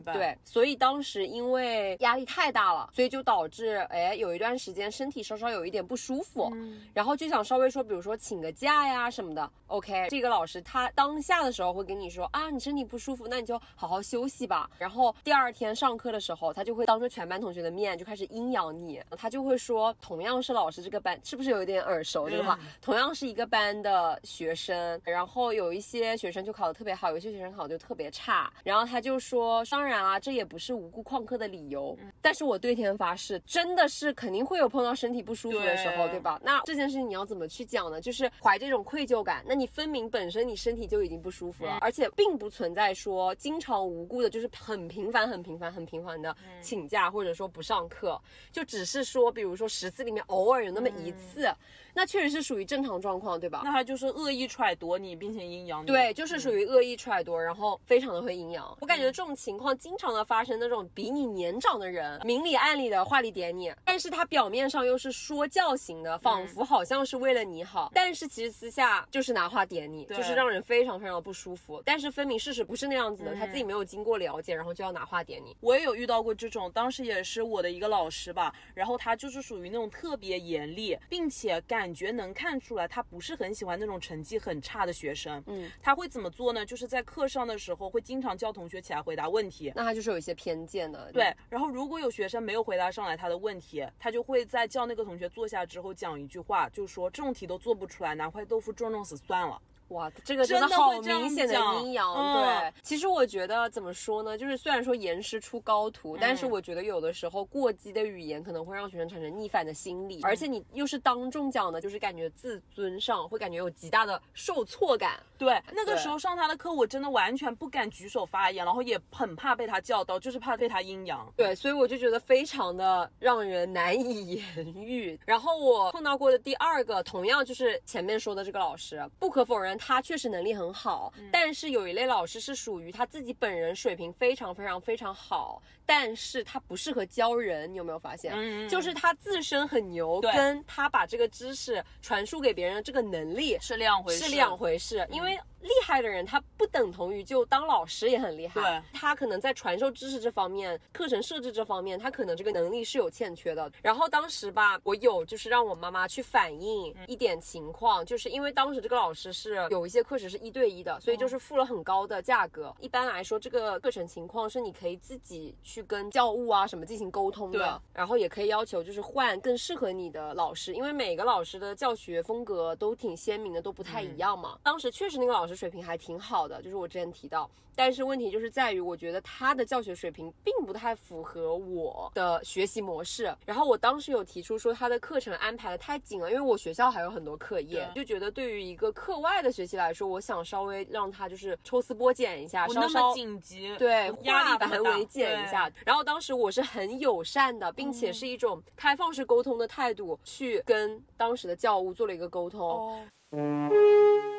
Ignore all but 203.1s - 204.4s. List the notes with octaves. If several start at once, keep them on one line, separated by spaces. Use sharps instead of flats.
D3
G#4